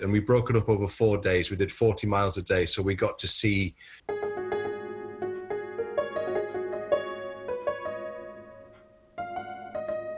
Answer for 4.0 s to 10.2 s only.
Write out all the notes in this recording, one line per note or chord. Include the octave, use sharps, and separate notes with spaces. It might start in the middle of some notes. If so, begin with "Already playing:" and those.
G#4
G#4
F#4
G#4
G#4
F#4
G#4
A#4
C#5
D#5
F#4
G#4
F#4
D#5
C#5
B4
C#5
D#5
F5
F#5
D#5
D#5